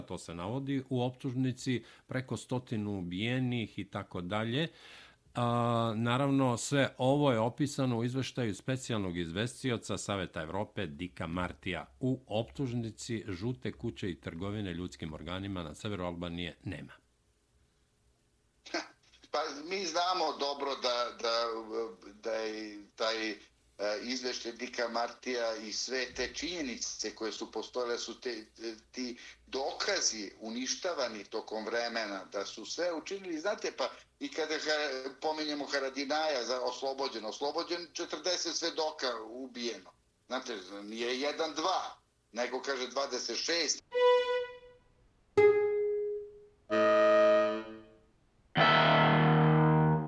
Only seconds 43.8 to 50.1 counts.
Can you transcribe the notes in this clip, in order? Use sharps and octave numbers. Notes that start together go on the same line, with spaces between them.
B4
G#4
A2 D#5
D#2 E5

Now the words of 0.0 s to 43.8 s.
to se navodi, u optužnici preko stotinu ubijenih i tako dalje. A, naravno, sve ovo je opisano u izveštaju specijalnog izvestioca Saveta Evrope Dika Martija. U optužnici žute kuće i trgovine ljudskim organima na severu Albanije nema. Pa mi znamo dobro da, da, da je taj E, izvešte Dika Martija i sve te činjenice koje su postojale su te, e, ti dokazi uništavani tokom vremena da su sve učinili. Znate, pa i kada pominjemo Haradinaja za oslobođen, oslobođen 40 svedoka ubijeno. Znate, nije jedan, dva, nego kaže 26,